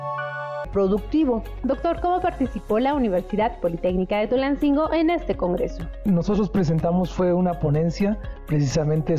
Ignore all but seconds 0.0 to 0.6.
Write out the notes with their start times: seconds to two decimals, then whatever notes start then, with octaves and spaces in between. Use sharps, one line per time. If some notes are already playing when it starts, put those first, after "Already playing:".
Already playing: C#3 D5 F#5 A5 C#6
0.18 D6 F#6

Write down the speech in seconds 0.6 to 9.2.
productivo. Doctor, ¿cómo participó la Universidad Politécnica de Tulancingo en este congreso? Nosotros presentamos fue una ponencia precisamente